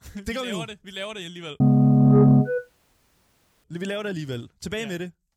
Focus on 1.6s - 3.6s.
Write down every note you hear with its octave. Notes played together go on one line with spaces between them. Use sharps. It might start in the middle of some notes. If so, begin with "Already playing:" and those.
Already playing: C#3 G#3 B3
G#4
B4